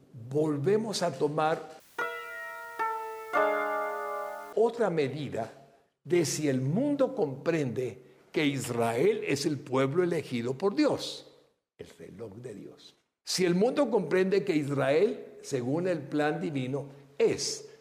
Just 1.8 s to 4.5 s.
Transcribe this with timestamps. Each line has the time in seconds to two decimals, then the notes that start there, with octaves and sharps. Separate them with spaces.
1.98 A#4 E5
2.79 A4
3.33 G#3 D4 F5